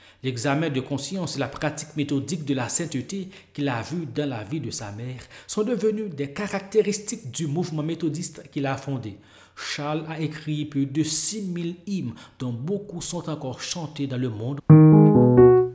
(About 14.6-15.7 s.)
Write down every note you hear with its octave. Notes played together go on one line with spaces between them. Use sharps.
D#3
G#3
B2
F#4